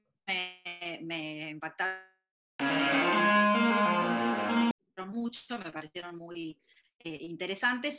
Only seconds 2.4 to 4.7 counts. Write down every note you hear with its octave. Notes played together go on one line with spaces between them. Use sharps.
C#3
D#3
C#3
D#3
F3
G#3
A#3
G#3
F3
A#2
A#2
G#2
A#3